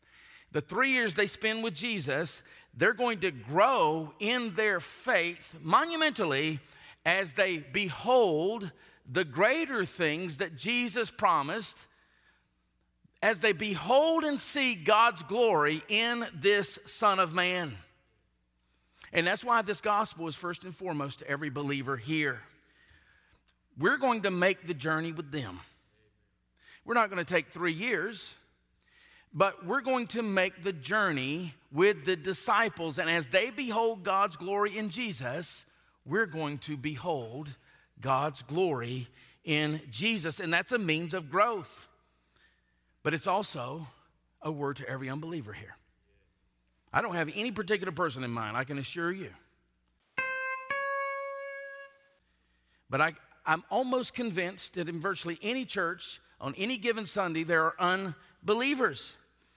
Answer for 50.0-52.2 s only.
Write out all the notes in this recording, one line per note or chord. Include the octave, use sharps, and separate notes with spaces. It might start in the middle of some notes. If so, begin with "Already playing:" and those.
C5
C#5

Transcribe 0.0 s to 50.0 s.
the three years they spend with Jesus, they're going to grow in their faith monumentally as they behold the greater things that Jesus promised, as they behold and see God's glory in this Son of Man. And that's why this gospel is first and foremost to every believer here. We're going to make the journey with them. We're not going to take three years, but we're going to make the journey with the disciples. And as they behold God's glory in Jesus, we're going to behold God's glory in Jesus. And that's a means of growth. but it's also a word to every unbeliever here. I don't have any particular person in mind, I can assure you.